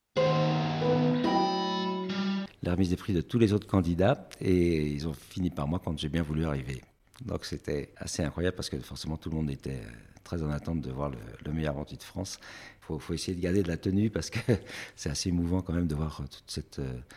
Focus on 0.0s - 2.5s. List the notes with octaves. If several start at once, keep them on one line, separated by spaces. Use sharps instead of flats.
D#2 D#3 F#4 C5
B3 B4
F#3 A3 E4 D#5 G5 B5
G3